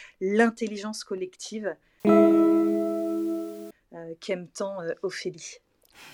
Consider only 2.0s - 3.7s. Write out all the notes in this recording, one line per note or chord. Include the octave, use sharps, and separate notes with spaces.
G#3 E4 E5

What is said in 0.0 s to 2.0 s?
l'intelligence collective